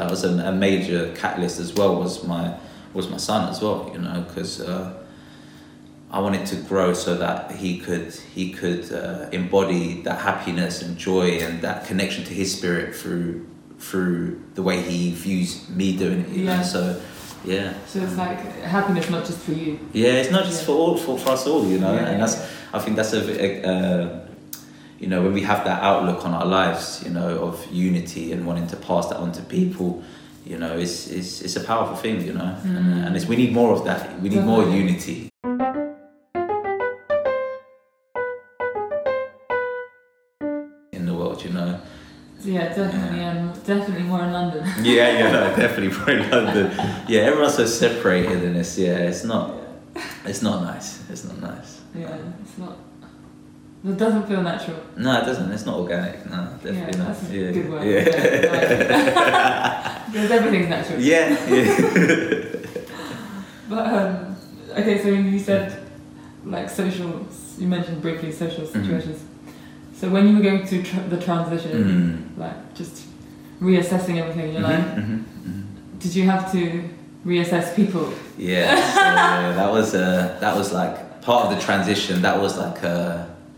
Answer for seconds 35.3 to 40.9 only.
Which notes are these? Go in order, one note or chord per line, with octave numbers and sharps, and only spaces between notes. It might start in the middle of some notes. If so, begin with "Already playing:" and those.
B3
C4
D4
F4
G#4
G4
B4
D5
C5
B4
B4
G#4
D5
C5
B4
D4